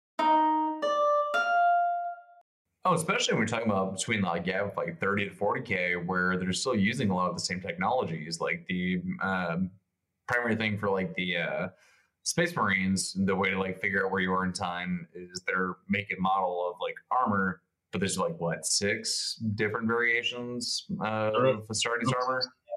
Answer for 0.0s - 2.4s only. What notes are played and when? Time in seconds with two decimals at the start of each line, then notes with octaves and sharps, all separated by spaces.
0.19 D#4
0.82 D5
1.34 F5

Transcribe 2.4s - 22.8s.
Oh especially when we're talking about between like of like 30 to 40k where they're still using a lot of the same technologies like the um, primary thing for like the uh, space marines the way to like figure out where you are in time is their make and model of like armor but there's like what six different variations of Astartes armor.